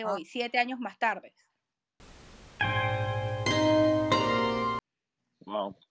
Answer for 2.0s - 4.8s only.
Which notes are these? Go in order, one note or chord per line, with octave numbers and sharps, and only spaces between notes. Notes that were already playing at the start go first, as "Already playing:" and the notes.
A#1 G#2 C5 G5 G#5
C4 D#4 C6
A#3 F#4 G4 A#4 C5 D5 A#5 C6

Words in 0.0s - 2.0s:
de hoy, siete años más tarde.